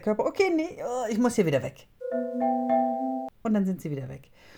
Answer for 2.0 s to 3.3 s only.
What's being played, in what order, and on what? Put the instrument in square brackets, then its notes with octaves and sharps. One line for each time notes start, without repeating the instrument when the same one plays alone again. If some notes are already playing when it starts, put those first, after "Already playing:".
Already playing: [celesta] B4 C5
[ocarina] B3 [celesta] C5 E5
[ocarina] B3
[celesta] E5 G5
E5 G5
[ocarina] C4